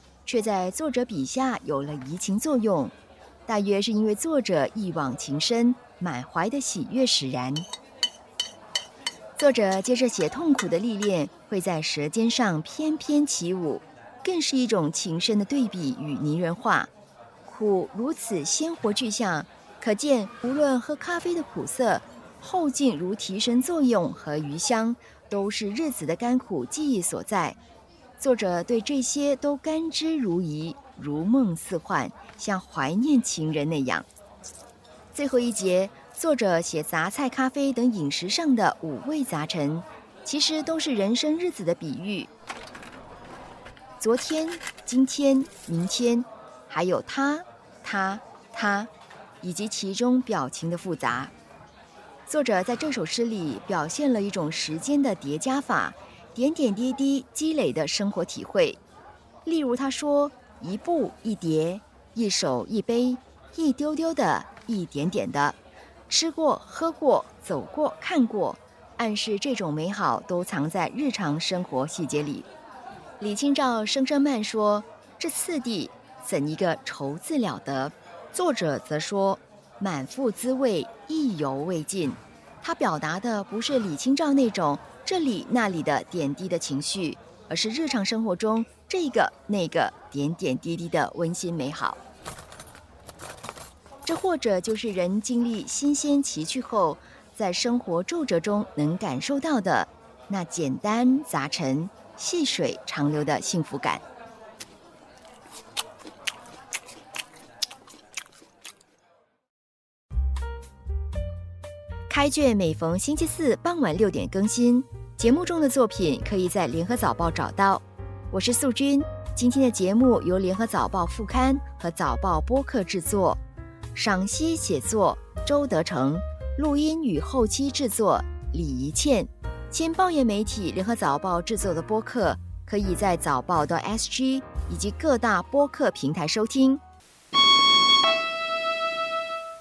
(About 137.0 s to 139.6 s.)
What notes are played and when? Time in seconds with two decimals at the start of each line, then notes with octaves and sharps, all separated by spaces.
137.34 C#6
138.07 E5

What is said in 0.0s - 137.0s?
却在作者笔下有了移情作用。大约是因为作者一往情深，满怀的喜悦使然。作者接着写痛苦的历练会在舌尖上翩翩起舞，更是一种情深的对比与拟人化。苦如此鲜活具象，可见无论喝咖啡的苦涩。后劲如提神作用和余香，都是日子的甘苦记忆所在。作者对这些都甘之如饴，如梦似幻，像怀念情人那样。最后一节，作者写杂菜、咖啡等饮食上的五味杂陈，其实都是人生日子的比喻。昨天、今天、明天，还有他、他、他，以及其中表情的复杂。作者在这首诗里表现了一种时间的叠加法，点点滴滴积累的生活体会。例如，他说：“一步一叠，一手一杯，一丢丢的，一点点的，吃过、喝过、走过、看过，暗示这种美好都藏在日常生活细节里。”李清照声声慢说：“这次第，怎一个愁字了得？”作者则说。满腹滋味，意犹未尽。他表达的不是李清照那种这里那里的点滴的情绪，而是日常生活中这个那个点点滴滴的温馨美好。这或者就是人经历新鲜奇趣后，在生活皱褶中能感受到的那简单杂陈、细水长流的幸福感。开卷每逢星期四傍晚六点更新，节目中的作品可以在联合早报找到。我是素君，今天的节目由联合早报副刊和早报播客制作，赏析写作周德成，录音与后期制作李怡倩。千报业媒体联合早报制作的播客，可以在早报的 SG 以及各大播客平台收听，